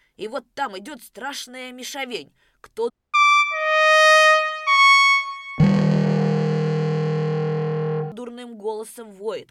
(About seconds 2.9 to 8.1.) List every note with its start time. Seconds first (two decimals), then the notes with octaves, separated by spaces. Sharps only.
3.14 D6
3.54 D#5
4.68 C#6
5.60 D#3 G3